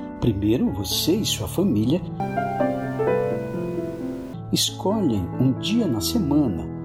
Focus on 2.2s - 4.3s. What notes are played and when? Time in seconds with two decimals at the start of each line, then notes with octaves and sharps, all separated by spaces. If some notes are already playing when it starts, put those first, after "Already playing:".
Already playing: C3 G3 G5
2.37 C3 F5
2.60 C4 D5
2.83 C3
2.99 A4
3.07 G3 B4
3.30 A2
3.53 F3
3.77 E4
4.00 C4